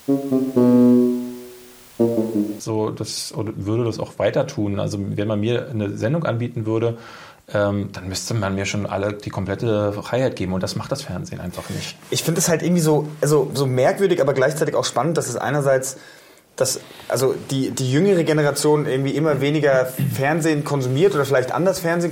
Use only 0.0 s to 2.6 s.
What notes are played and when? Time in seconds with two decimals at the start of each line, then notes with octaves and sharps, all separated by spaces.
0.08 C#3
0.31 C3
0.56 B2
2.00 A#2
2.17 A2
2.34 G#2